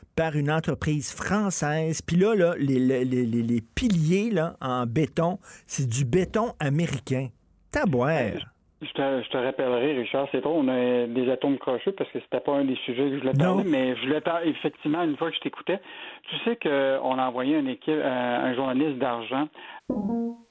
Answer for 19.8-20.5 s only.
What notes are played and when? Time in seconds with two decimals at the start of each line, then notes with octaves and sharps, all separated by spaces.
19.89 B3
19.96 G#3
20.02 G3
20.09 A#3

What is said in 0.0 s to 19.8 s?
par une entreprise française. Puis là, les, piliers là, en béton, c'est du béton américain. Taboire. Je te, je te rappellerai, Richard, c'est drôle, on a des atomes crochus parce que c'était pas un des sujets que je voulais parler, mais je voulais parler, effectivement, une fois que je t'écoutais, tu sais qu'on a envoyé une équipe, euh, un journaliste d'argent